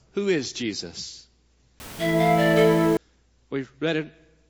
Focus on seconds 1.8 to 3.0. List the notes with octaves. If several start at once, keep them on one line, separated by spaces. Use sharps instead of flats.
E3 A3 E4 E5
F5
D5
A4